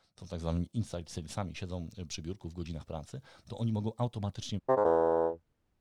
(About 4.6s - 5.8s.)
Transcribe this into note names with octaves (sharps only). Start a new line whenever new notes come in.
C3
G#2
E2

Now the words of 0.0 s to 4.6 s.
są tak zwanymi inside salesami, siedzą przy biurku w godzinach pracy, to oni mogą automatycznie